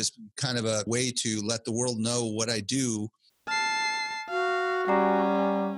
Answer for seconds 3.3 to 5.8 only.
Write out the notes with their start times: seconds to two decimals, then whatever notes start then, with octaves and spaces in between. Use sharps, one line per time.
3.48 A5 F6 C7
4.30 F#4 F5
4.88 G3 C#4 F#5 G#5 A#5